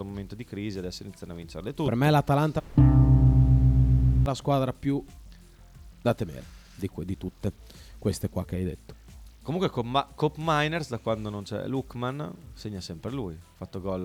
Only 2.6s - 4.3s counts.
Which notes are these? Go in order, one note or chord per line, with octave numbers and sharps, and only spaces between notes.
B1 C3 D4